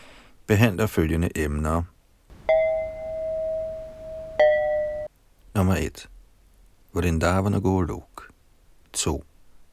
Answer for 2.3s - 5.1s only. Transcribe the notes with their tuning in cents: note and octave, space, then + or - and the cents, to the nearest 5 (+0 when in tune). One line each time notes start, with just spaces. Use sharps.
D#5 +45
D#5 -45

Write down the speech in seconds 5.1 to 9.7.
Nummer 1. Vrindavan og Golok. 2.